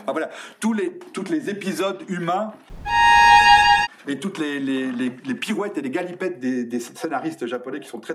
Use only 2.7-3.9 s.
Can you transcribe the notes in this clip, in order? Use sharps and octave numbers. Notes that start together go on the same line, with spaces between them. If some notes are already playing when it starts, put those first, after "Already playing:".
G#5 A#5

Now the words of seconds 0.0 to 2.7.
Voilà, tous les toutes les épisodes humains